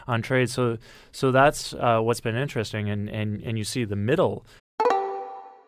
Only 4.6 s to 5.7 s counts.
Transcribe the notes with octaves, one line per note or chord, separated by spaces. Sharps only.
A4
B4
G4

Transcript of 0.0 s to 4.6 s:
on trade. So so that's uh, what's been interesting, and, and and you see the middle